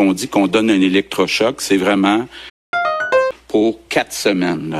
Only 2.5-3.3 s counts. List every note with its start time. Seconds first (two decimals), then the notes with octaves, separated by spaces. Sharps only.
2.73 F5
2.85 D#5
3.00 F#6
3.12 C5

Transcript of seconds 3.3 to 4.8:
pour quatre semaines.